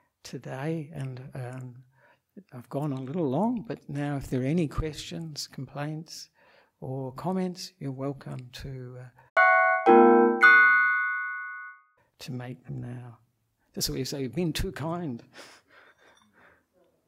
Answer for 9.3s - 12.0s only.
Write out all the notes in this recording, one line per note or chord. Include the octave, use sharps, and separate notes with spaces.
E5 F#5 C#6 F#6 C7 C#7
A3 B3 D#4 F4 A#4 G5
C#6 D#6 F#6 C7 C#7